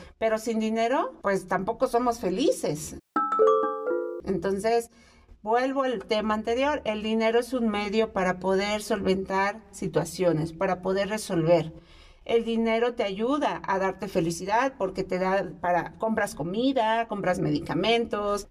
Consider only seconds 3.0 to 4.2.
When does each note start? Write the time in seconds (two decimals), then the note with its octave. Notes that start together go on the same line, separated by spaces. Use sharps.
3.16 D4 E6
3.32 E6
3.39 A4 C5
3.47 D6
3.63 D4 D6
3.87 F4 B4